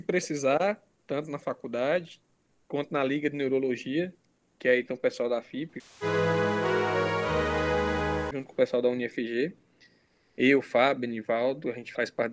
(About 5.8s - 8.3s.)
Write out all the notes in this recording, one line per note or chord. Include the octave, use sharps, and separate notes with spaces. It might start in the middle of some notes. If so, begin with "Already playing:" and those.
G#2 E3 G#3 G#4 B4
F#4 A#4
A#4 C#5
D#2 D#3 G#3 B4 D#5
G#4 B4
G#4 B4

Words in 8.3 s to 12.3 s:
junto com o pessoal da UniFG. Eu, Fábio, Nivaldo, a gente faz parte